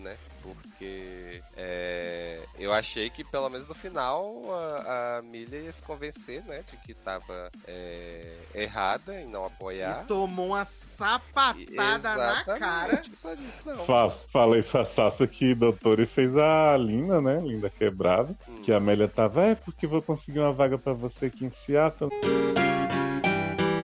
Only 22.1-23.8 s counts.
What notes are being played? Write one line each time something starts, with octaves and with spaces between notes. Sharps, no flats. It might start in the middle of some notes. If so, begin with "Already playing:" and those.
Already playing: G#4
C#3 G3 A#3
C#3 G3 C#4 F4 F5
C#3 G3 C#4 F4
G2 E3 G3 G5
E3 G3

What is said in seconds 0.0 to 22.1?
né? Porque é, eu achei que pelo menos no final a, a Millie ia se convencer, né? De que tava é, errada em não apoiar. E tomou uma sapatada na cara. Só disso não. Fa- falei pra Sassa que doutor fez a Linda, né? Linda quebrada. Hum. Que a Amélia tava, é porque vou conseguir uma vaga pra você aqui em Seattle,